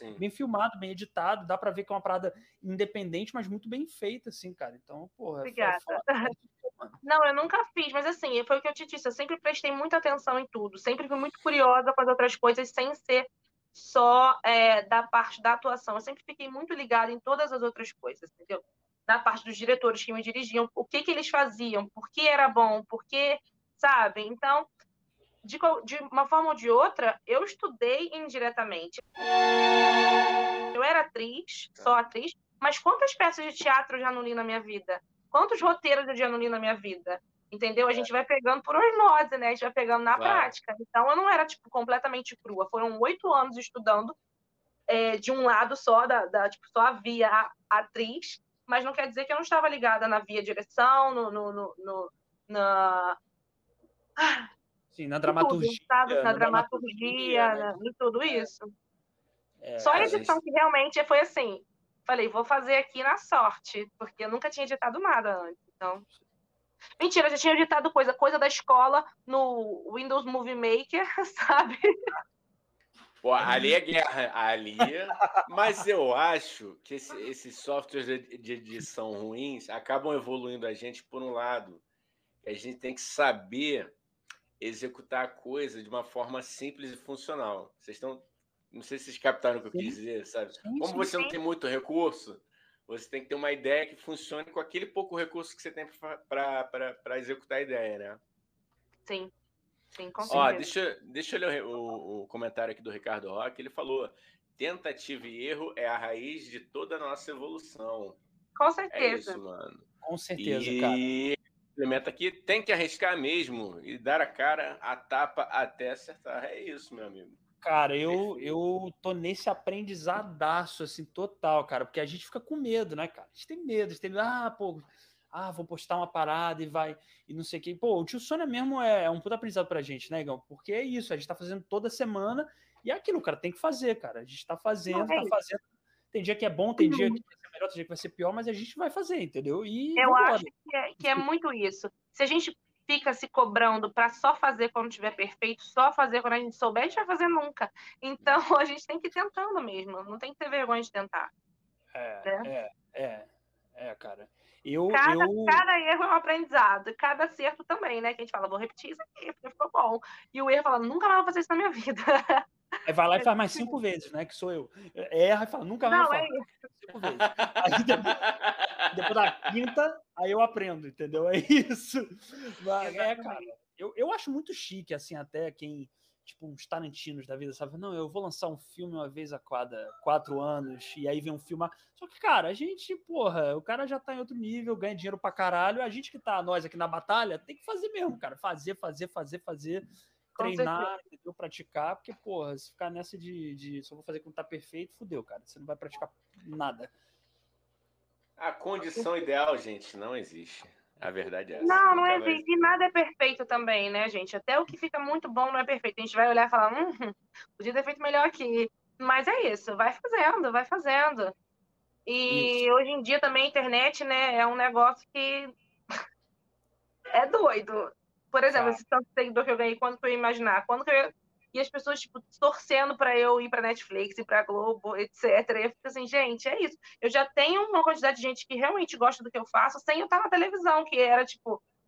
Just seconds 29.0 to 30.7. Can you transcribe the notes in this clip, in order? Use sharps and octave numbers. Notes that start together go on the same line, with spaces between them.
A#3 F#4 A5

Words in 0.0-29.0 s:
bem filmado, bem editado. Dá pra ver que é uma parada independente, mas muito bem feita, assim, cara. Então, pô. Obrigada. não, eu nunca fiz, mas assim, foi o que eu te disse. Eu sempre prestei muita atenção em tudo. Sempre fui muito curiosa com as outras coisas, sem ser só é, da parte da atuação. Eu sempre fiquei muito ligada em todas as outras coisas, entendeu? Da parte dos diretores que me dirigiam, o que, que eles faziam, por que era bom, por que, sabe? Então, de, de uma forma ou de outra, eu estudei indiretamente.